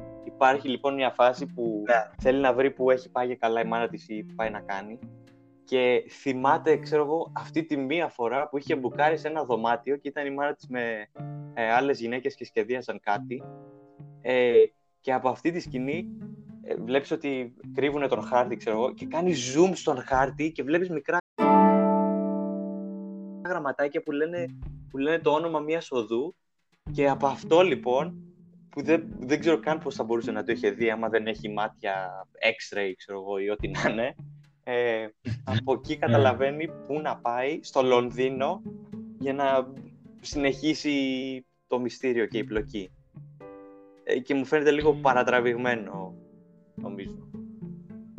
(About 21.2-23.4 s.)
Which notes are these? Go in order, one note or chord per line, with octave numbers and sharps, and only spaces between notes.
G3 D4 E4 A4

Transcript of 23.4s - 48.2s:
γραμματάκια που λένε, που λένε το όνομα μιας οδού. Και από αυτό λοιπόν που δεν, δεν ξέρω καν πώς θα μπορούσε να το είχε δει άμα δεν έχει μάτια x-ray ξέρω εγώ ή ό,τι να είναι. Ε, από εκεί καταλαβαίνει πού να πάει στο Λονδίνο για να συνεχίσει το μυστήριο και η πλοκή. Ε, και μου φαίνεται λίγο παρατραβηγμένο νομίζω